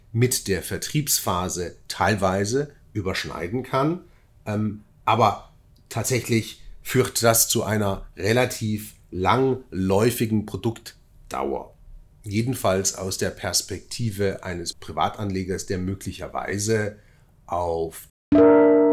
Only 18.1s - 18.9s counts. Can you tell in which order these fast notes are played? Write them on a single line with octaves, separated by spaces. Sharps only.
D4 E5 A#4